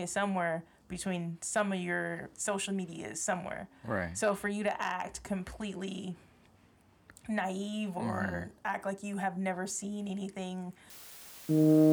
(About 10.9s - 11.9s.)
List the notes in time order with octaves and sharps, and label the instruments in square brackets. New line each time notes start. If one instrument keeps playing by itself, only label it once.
[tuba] D#3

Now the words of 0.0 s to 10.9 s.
it somewhere between some of your social medias somewhere. Right. So for you to act completely naive or mm-hmm. act like you have never seen anything